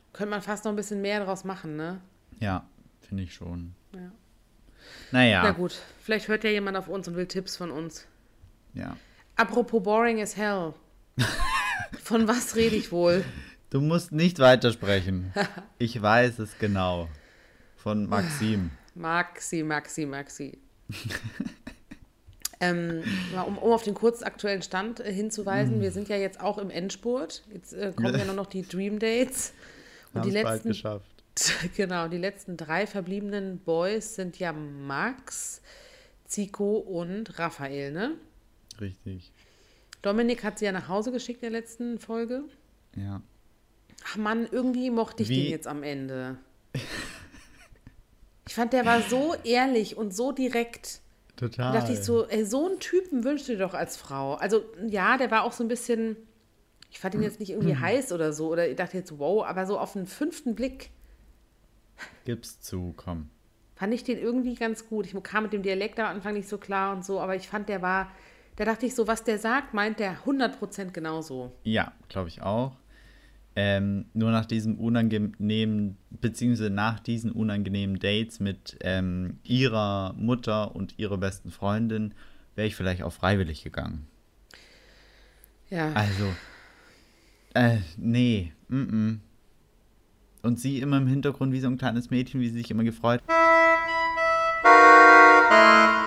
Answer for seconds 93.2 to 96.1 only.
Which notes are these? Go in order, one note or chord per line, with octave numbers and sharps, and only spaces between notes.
E4 E5
B5
E5
D#4 F#4 A#4 B4 F5
A3 E4 D#5 C6 F6 F#6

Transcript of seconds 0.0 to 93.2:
könnte man fast noch ein bisschen mehr draus machen, ne? Ja, finde ich schon. Ja. Naja. Na gut, vielleicht hört ja jemand auf uns und will Tipps von uns. Ja. Apropos boring as hell. Von was rede ich wohl? Du musst nicht weitersprechen. Ich weiß es genau. Von Maxim. Maxi, Maxi, Maxi. ähm, um, um auf den kurz aktuellen Stand äh, hinzuweisen, wir sind ja jetzt auch im Endspurt. Jetzt äh, kommen ja nur noch die Dream Dates. Und Haben die es bald letzten, geschafft. genau, die letzten drei verbliebenen Boys sind ja Max, Zico und Raphael, ne? Richtig. Dominik hat sie ja nach Hause geschickt in der letzten Folge. Ja. Ach Mann, irgendwie mochte ich Wie- den jetzt am Ende. Ich fand, der war so ehrlich und so direkt. Total. Da dachte ich so, ey, so einen Typen wünschst du dir doch als Frau. Also ja, der war auch so ein bisschen, ich fand ihn jetzt nicht irgendwie heiß oder so, oder ich dachte jetzt, wow, aber so auf den fünften Blick Gib's zu, komm. fand ich den irgendwie ganz gut. Ich kam mit dem Dialekt am Anfang nicht so klar und so, aber ich fand, der war, da dachte ich so, was der sagt, meint der 100% genauso. Ja, glaube ich auch. Ähm, nur nach diesem unangenehmen, beziehungsweise nach diesen unangenehmen Dates mit ähm, ihrer Mutter und ihrer besten Freundin wäre ich vielleicht auch freiwillig gegangen. Ja, Also, äh, nee, mm. Und sie immer im Hintergrund wie so ein kleines Mädchen, wie sie sich immer gefreut